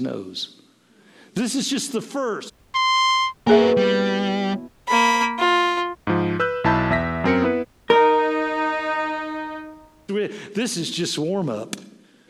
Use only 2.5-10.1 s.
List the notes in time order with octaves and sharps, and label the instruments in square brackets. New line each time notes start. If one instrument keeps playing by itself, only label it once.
[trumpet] C6
[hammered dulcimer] B2 E4 [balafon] A#3 G#4 E5 [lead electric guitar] F#4 A#4
[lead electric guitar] G3
[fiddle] A#3 B5
F4
[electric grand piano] G#2 F3
B4 E6 F#6 G6
B1 E4 A5 B5 G6
E2 E5 A#6 B6
F#2 C4 A#4 C#7
B3 E4 B4
[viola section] D#4 [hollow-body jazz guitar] A#4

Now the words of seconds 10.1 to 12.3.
This is just warm up.